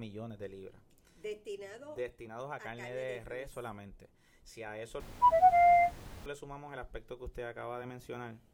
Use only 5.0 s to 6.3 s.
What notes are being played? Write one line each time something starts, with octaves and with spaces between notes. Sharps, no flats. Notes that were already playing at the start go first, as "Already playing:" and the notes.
B5
E5
F#5
F5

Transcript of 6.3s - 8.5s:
le sumamos el aspecto que usted acaba de mencionar,